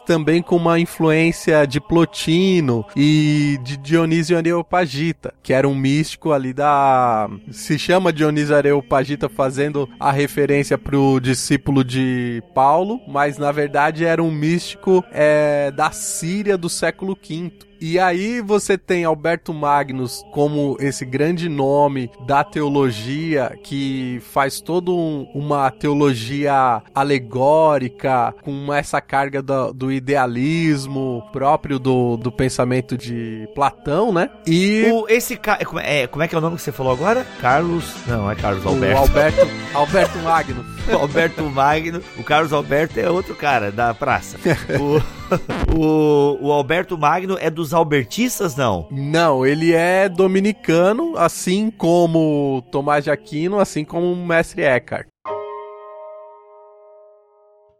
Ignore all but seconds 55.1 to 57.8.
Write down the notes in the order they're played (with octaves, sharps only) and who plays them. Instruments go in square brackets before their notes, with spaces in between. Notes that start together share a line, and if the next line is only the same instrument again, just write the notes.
[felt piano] G#4 D5 D#5 A#5 C6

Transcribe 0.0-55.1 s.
também com uma influência de Plotino e de Dionísio Areopagita, que era um místico ali da se chama Dionísio Areopagita fazendo a referência pro discípulo de Paulo, mas na verdade era um místico é, da Síria do século V. E aí você tem Alberto Magnus como esse grande nome da teologia que faz toda um- uma teologia alegórica com essa carga do, do idealismo próprio do, do pensamento de Platão, né? E O, esse cara. Como é, como é que é o nome que você falou agora? Carlos. Não, é Carlos o Alberto. Alberto, Alberto Magnus. O Alberto Magno. O Carlos Alberto é outro cara da praça. O, o, o Alberto Magno é dos albertistas, não? Não, ele é dominicano, assim como Tomás de Aquino, assim como o mestre Eckhart.